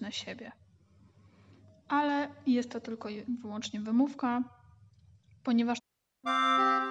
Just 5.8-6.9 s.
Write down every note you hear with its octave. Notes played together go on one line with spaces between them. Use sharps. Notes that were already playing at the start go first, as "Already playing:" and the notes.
C4 F5 D6
G4